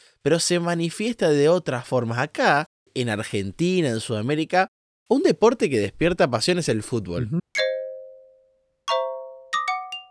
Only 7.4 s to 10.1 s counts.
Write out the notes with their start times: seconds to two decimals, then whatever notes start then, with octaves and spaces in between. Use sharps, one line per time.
7.55 C5 D#5 G#6 C7 C#7
8.88 C5 E5 A#5 C#6
9.53 D6 D#6 A#6
9.68 F#5 D6 C#7
9.92 F7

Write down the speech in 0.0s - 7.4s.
pero se manifiesta de otras formas. Acá, en Argentina, en Sudamérica, un deporte que despierta pasión es el fútbol.